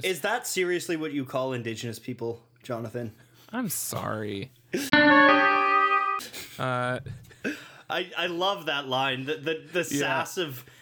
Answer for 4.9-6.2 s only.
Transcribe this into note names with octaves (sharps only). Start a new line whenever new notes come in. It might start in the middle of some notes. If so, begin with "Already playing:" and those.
D4
C#5
G4 D#6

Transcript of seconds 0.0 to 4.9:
Is that seriously what you call indigenous people, Jonathan? I'm sorry.